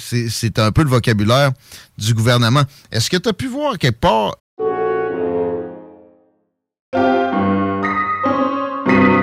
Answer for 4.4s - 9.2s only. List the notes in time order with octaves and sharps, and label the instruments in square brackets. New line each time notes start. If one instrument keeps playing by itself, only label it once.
[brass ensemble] A#1 C#4 F#4 [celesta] A4
[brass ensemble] F2 G#2
[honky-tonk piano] C4 F4 G4
G2
D#6 A#6 B6
C#4 C5
G2 C3 F#3 D#6 B6 D#7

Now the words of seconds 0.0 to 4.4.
C'est- un peu le vocabulaire du gouvernement. Est-ce que tu as pu voir quelque part...